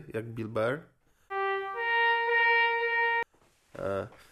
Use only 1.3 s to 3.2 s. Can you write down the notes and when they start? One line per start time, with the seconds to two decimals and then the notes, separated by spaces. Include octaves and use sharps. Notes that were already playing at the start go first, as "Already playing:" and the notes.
Already playing: G4
1.76 A#4
2.29 A#4
2.82 A#4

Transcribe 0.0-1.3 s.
jak Bill Burr.